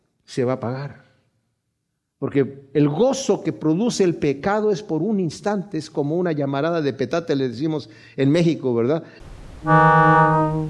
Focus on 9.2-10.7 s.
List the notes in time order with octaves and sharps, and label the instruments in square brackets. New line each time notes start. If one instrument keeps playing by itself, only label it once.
[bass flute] D#3 [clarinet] E3 [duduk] D#4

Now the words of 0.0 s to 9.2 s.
Se va a apagar. Porque el gozo que produce el pecado es por un instante, es como una llamarada de petate, le decimos en México, ¿verdad?